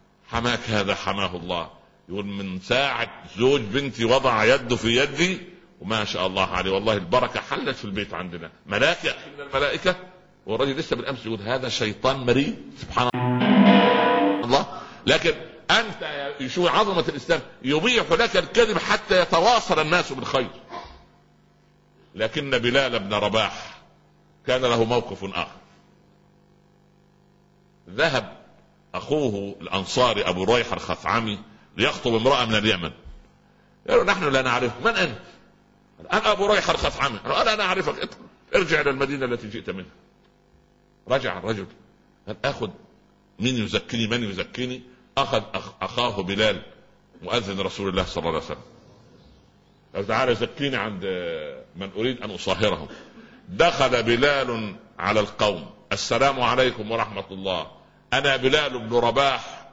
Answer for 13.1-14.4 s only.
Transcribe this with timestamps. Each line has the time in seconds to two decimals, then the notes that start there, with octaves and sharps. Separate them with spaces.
13.14 B2
13.40 G3 G#3 B3
13.66 D4 A#4 B4 D#5 F5